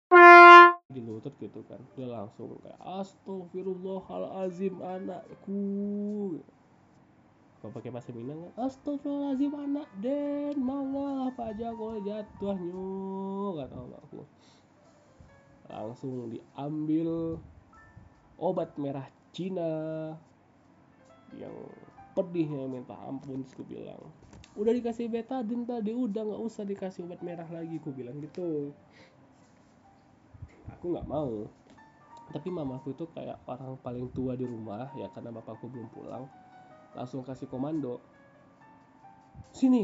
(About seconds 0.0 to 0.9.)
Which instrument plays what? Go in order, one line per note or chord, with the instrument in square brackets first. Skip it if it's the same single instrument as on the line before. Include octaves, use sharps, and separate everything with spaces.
[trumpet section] F4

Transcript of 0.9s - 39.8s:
di lutut gitu kan. Dia langsung kayak astagfirullahalazim anakku kalau pakai bahasa Minang astagfirullahalazim anak den mangalah apa aja kalau jatuh nyuk kata mamaku langsung diambil obat merah Cina yang pedihnya minta ampun aku bilang. Udah dikasih betadin tadi udah nggak usah dikasih obat merah lagi aku bilang gitu. Aku nggak mau. Tapi mamaku itu kayak orang paling tua di rumah ya karena bapakku belum pulang langsung kasih komando sini